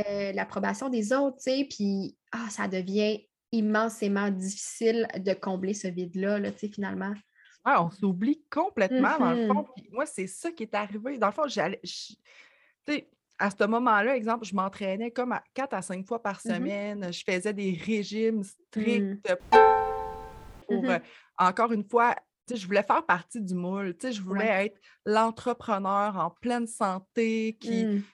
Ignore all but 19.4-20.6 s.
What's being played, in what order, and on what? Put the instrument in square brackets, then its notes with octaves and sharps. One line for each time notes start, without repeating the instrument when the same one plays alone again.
[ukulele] A4 C5 G5 A5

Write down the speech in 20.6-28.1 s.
pour, mm-hmm. euh, encore une fois, je voulais faire partie du moule. Je voulais être l'entrepreneur en pleine santé qui, mm.